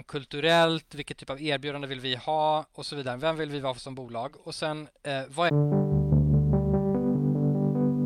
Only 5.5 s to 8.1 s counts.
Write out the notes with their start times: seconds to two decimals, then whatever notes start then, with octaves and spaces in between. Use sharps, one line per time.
5.51 D3
5.72 G3
5.92 D2
6.12 D2
6.33 D3
6.53 G3
6.74 G3
6.95 B3
7.15 D3
7.35 D3
7.55 G3
7.75 B3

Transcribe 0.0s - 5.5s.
kulturellt, vilket typ av erbjudande vill vi ha och så vidare. Vem vill vi vara som bolag? Och sen eh, vad